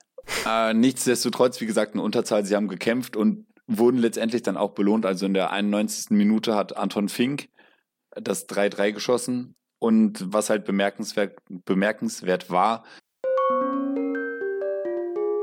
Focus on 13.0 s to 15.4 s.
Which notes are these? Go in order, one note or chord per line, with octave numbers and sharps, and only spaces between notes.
C5
C#6
B3
C#4
C#4
A#4
G6
G4
D5
F4
F4
G#4